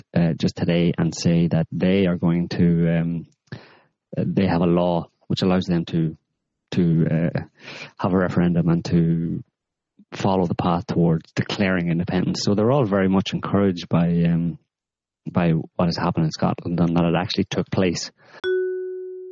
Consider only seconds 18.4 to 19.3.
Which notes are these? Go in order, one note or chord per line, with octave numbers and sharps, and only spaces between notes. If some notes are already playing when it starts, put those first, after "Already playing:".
F#4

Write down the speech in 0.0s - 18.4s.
uh, just today and say that they are going to um, they have a law which allows them to to uh, have a referendum and to follow the path towards declaring independence. So they're all very much encouraged by um, by what has happened in Scotland and that it actually took place.